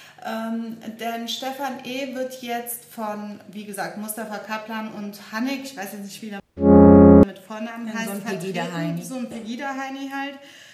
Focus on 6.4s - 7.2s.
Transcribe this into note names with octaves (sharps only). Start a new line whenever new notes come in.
F2 F3 G#3 C#4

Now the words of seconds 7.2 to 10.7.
mit Vornamen Ja, so heißt, ein vertreten. Pegida-Heini. So ein Pegida-Heini halt.